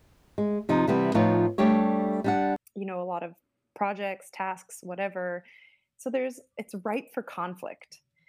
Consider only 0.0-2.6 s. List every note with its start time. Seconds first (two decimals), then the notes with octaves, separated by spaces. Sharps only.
0.38 G#3
0.69 C3 F3 D#4
0.87 C3 E3 G3 B3
1.14 A2 F3 B3 D#4 F4 C#5
1.58 G3 A3 D4 G4 C#5
2.24 G3 D4 F#5